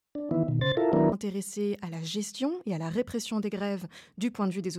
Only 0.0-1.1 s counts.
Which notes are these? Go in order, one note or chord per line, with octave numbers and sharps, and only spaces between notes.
D4
D#3 E3 B3 E4
B2 D#3
C#3 C5 A6
E4 F4 A4 A#4
D#3 F#3 B3 D4 E4 A#4